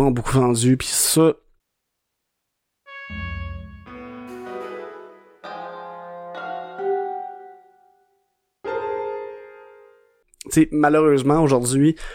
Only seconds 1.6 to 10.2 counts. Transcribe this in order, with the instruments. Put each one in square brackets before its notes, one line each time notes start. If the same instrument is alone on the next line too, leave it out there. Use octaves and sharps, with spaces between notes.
[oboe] C#5
[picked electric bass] C2 G#3 [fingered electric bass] F2
[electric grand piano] A2 B3
[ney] F#4
[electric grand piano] G3 B4 D#5
[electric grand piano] E4 A4 B4 [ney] G#4
[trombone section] F3 [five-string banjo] G#3 G5 G#5
[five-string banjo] F#4 F5
[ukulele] G4 [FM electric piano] F#5
[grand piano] G#4 A#4 C5 A5